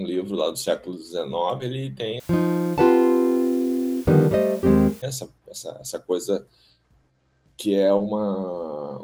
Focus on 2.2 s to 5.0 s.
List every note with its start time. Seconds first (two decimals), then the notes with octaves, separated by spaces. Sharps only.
2.29 F3 D#4
2.78 C4 F4 G4 B4 F#5 A5
4.07 D3 D#3 F3 G3 B3 D#4
4.31 G3 A3 C5 D#5
4.63 D#2 G#3 A3 C4 G4